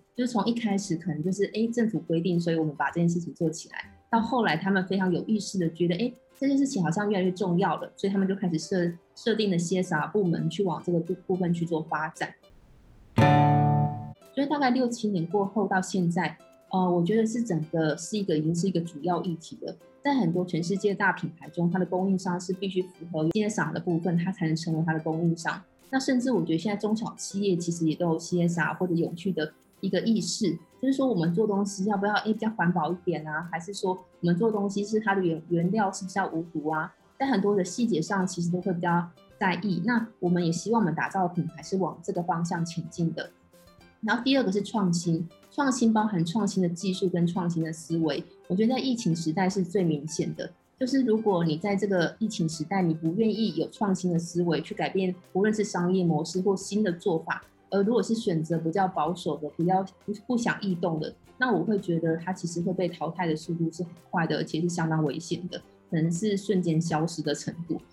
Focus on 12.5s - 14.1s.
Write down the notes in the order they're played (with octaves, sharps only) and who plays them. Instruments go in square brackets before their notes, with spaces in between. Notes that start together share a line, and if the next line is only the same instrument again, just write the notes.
[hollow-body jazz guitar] A2 D3